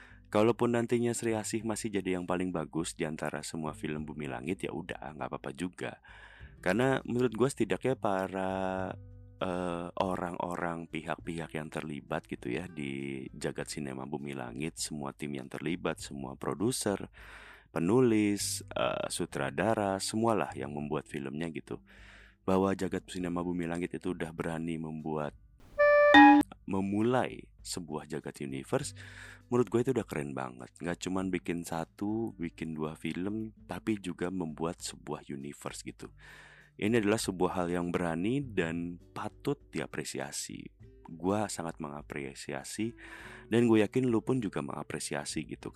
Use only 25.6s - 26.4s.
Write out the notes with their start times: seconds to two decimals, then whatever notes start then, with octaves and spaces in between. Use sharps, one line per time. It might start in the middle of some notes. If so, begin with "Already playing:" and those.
25.79 D5
26.14 D4 G#5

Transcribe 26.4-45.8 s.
memulai sebuah jagat universe menurut gue itu udah keren banget nggak cuman bikin satu bikin dua film tapi juga membuat sebuah universe gitu ini adalah sebuah hal yang berani dan patut diapresiasi. Gue sangat mengapresiasi dan gue yakin lu pun juga mengapresiasi gitu.